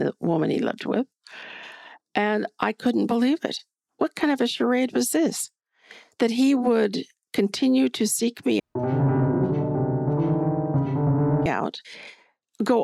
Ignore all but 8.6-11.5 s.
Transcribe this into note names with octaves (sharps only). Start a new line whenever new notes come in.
B2
C3
D3
C#3
C3
B2
C3
F3
F#3
D3
B2
C3
D3
E3
D#3
D#3
C#3
C3
D3
C#3
D3
D#3